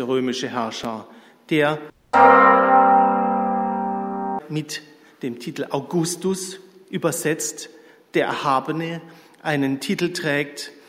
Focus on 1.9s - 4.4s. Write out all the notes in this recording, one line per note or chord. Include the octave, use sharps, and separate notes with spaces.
G2 G3 A#3 C4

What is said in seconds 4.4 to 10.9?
mit dem Titel Augustus übersetzt der Erhabene einen Titel trägt,